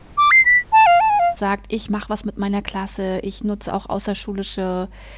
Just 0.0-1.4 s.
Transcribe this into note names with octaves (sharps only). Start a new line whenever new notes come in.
D6
C7
B6
A5
F5
A5
G#5
F5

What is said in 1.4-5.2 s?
sagt, ich mache was mit meiner Klasse, ich nutze auch außerschulische